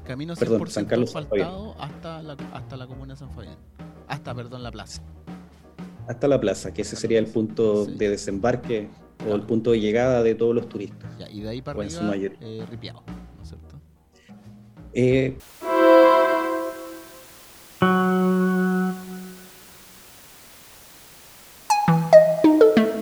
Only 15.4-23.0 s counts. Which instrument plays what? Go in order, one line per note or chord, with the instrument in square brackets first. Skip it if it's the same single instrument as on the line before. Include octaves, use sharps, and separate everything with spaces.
[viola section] E4 F#4 C5
[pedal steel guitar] F#3
[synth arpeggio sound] G#5
E3
D#5
D#4
A4
A3